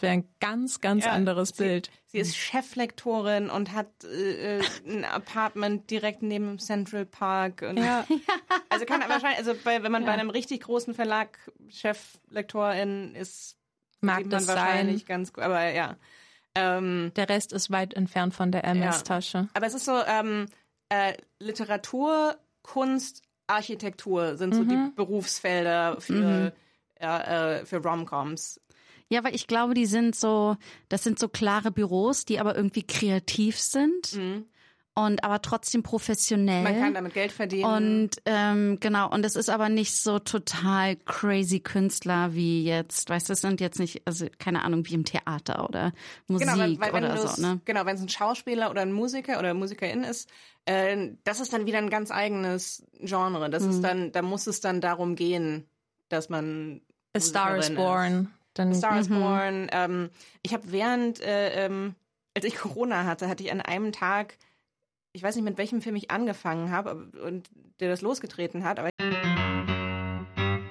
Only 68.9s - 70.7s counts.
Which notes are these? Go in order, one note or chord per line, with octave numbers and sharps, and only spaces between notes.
G3
F#3
F3
F#2 F#3
F#2 F#3
G2 G3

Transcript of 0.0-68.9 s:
wäre ein ganz, ganz Ja, anderes Bild. Sie ist Cheflektorin und hat äh, äh, ein Apartment direkt neben Central Park. Und Ja. Also kann wahrscheinlich, also bei, wenn man bei einem richtig großen Verlag Cheflektorin ist, Mag sieht man das sein. wahrscheinlich ganz gut. Aber ja. Ähm, Der Rest ist weit entfernt von der MS-Tasche. Aber es ist so, ähm, äh, Literatur, Kunst, Architektur sind so die Berufsfelder für, äh, äh, für Romcoms. Ja, weil ich glaube, die sind so, das sind so klare Büros, die aber irgendwie kreativ sind und aber trotzdem professionell. Man kann damit Geld verdienen. und ähm, genau, und es ist aber nicht so total crazy Künstler wie jetzt, weißt du, es sind jetzt nicht, also keine Ahnung, wie im Theater oder Musik Genau, weil, weil wenn oder so, ne? Genau, wenn es ein Schauspieler oder ein Musiker oder Musikerin ist, äh, das ist dann wieder ein ganz eigenes Genre. Das Mhm. ist dann, da muss es dann darum gehen, dass man A Star is Born. Dann, Star is Mhm. Born. Ähm, ich habe während, äh, ähm, als ich Corona hatte, hatte ich an einem Tag, ich weiß nicht, mit welchem Film ich angefangen habe und der das losgetreten hat, aber